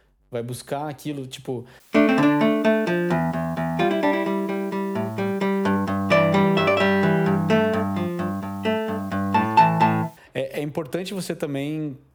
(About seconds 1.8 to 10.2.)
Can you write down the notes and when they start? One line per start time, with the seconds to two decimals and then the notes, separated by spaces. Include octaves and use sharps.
1.94 A3 D4
2.09 C4
2.18 D3 D4
2.41 A3
2.65 A3
2.87 F3
3.10 E2
3.33 E2
3.57 E2
3.79 G3 F4
3.91 E4
4.03 G3 D4
4.13 E4
4.26 G3
4.49 G3
4.72 G3
4.95 A2
5.18 G3
5.41 G3
5.65 G2
5.87 G2
6.10 E3 D5
6.34 G3
6.57 G2 E5
6.67 D5
6.77 G3 E5
7.03 E3
7.26 G2
7.50 A3
7.73 G2
7.96 F3
8.19 G2
8.43 G2
8.65 A3
8.88 G2
9.11 G2
9.34 A2 A5
9.57 E3 A5
9.81 A2 A5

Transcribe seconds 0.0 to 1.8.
vai buscar aquilo. Tipo,